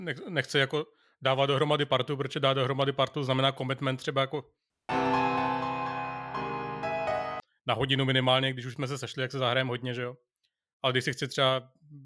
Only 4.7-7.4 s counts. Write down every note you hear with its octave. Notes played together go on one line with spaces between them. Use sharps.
C2 C3 E3 C4 F#5 A5
A5
G#5 C6
F#5 A5
G#5 C6
G#5 C6
C2 C3 D#3 G#3 G#5 C6
E5 G#5
D#5 F#5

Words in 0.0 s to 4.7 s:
nechci jako dávat dohromady partu, protože dát dohromady partu znamená commitment třeba jako